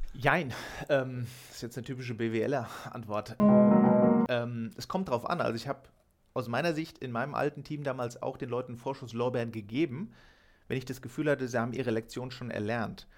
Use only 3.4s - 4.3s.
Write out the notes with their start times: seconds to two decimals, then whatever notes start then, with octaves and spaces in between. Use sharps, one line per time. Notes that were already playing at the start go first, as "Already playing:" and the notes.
Already playing: G#3
3.49 B2
3.67 F#3 A#3
3.84 B2
4.02 F#3 A#3